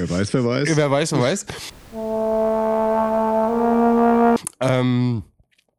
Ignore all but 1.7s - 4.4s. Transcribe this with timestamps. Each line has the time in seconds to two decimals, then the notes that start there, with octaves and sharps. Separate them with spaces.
1.94 A3
3.48 A#3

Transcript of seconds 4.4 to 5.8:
Ähm,